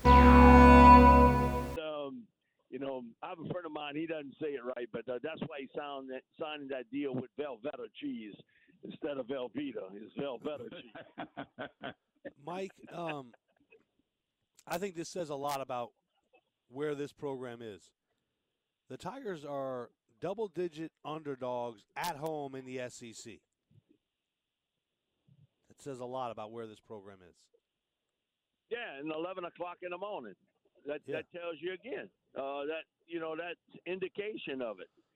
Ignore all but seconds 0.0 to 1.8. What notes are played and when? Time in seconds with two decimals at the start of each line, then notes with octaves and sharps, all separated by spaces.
0.05 C#2 B3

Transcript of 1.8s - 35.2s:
um you know, I have a friend of mine. He doesn't say it right, but uh, that's why he signed that, signing that deal with Velveeta cheese instead of Velveeta. It's Velveeta cheese. Mike, um, I think this says a lot about where this program is. The Tigers are double digit underdogs at home in the SEC. That says a lot about where this program is. Yeah, and 11 o'clock in the morning. That, yeah. that tells you again. Uh, that you know that's indication of it.